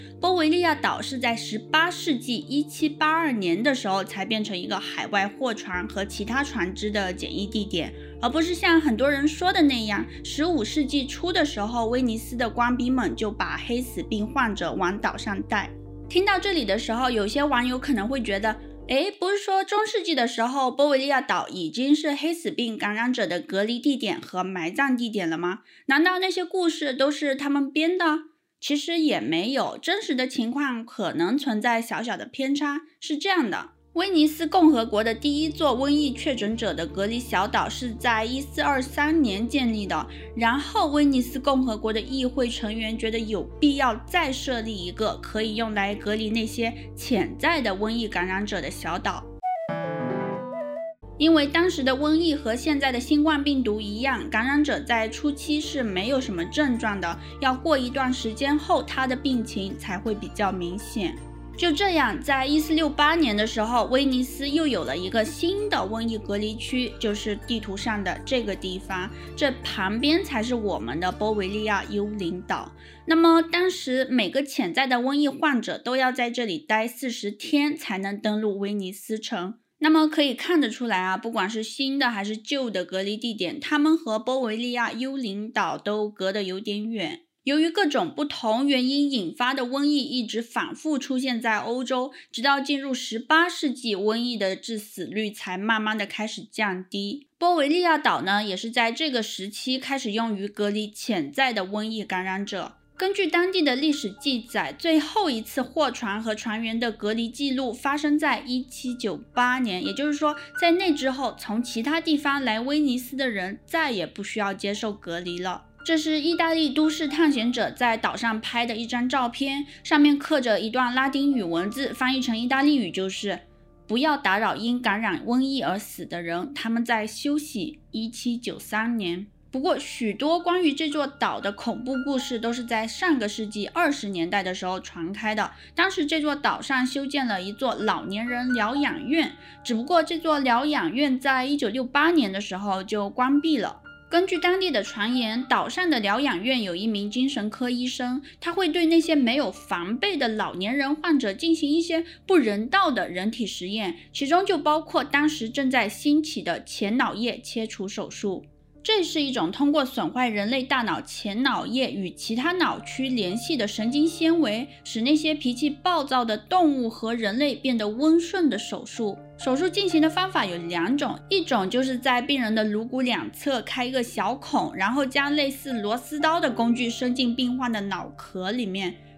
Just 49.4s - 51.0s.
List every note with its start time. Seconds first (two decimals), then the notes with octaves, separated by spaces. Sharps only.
49.43 F#5
49.56 E5
49.69 E3 D5
49.84 D3 C5
49.99 B2
50.10 G3
50.20 B3
50.53 E5
50.61 D5
50.76 E5